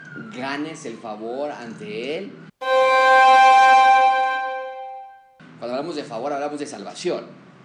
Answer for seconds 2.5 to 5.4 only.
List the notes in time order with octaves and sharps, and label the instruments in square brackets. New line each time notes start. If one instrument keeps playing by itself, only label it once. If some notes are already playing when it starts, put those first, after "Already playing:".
[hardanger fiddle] C5 G5